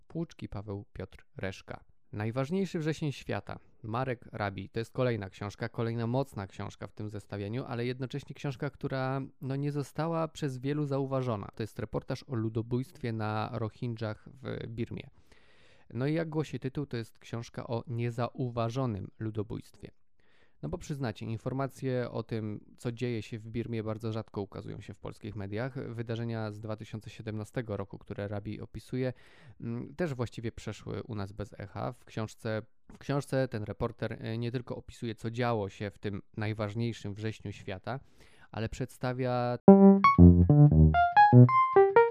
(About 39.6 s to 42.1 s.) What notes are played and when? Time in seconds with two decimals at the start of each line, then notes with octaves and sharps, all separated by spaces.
39.68 G3
40.04 C#6
40.18 F2
40.50 D3
40.71 D#2
40.94 F5
41.17 G#5
41.33 B2
41.49 C6
41.76 G4
41.96 A#4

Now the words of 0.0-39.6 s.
Płuczki Paweł Piotr Reszka. Najważniejszy wrzesień świata. Marek Rabi. To jest kolejna książka, kolejna mocna książka w tym zestawieniu, ale jednocześnie książka, która no, nie została przez wielu zauważona. To jest reportaż o ludobójstwie na Rohingjach w Birmie. No i jak głosi tytuł, to jest książka o niezauważonym ludobójstwie. No bo przyznacie, informacje o tym, co dzieje się w Birmie, bardzo rzadko ukazują się w polskich mediach. Wydarzenia z 2017 roku, które Rabi opisuje, mm, też właściwie przeszły u nas bez echa. W książce, w książce ten reporter e, nie tylko opisuje, co działo się w tym najważniejszym wrześniu świata, ale przedstawia